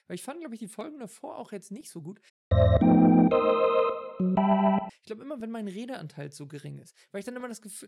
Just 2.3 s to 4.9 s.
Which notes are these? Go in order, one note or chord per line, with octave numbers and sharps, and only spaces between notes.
E2 G#2 C5 D5 E5 A#6
F3 A3 B3 D#4 G5
A#4 C5 D#5 C6 D#6 E6
F#3
G3 E5 G5 A5 B5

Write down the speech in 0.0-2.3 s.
Weil ich fand, glaube ich, die Folgen davor auch jetzt nicht so gut.